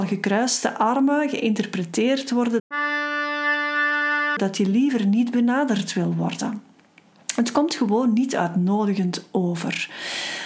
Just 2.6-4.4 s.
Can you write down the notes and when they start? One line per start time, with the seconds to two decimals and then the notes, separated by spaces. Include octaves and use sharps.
2.73 D4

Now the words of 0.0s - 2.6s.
gekruiste armen geïnterpreteerd worden